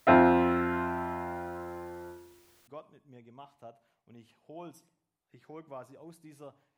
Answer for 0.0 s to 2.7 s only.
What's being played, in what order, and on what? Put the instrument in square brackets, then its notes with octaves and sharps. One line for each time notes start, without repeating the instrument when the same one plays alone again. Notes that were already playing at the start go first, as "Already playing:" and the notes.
[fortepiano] F2 C4 F4 E5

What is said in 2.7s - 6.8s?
Gott mit mir gemacht hat und ich hole ich hol quasi aus dieser